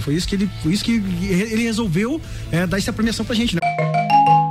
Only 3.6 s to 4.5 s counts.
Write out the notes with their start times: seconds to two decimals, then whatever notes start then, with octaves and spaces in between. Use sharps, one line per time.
3.61 D#3 F5
3.79 D#3 D#5
3.94 G#3 F5
4.10 C#4 G#5
4.26 D#3 G#5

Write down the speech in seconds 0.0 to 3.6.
É, foi isso que ele, foi isso que ele resolveu é, dar essa premiação pra gente, né?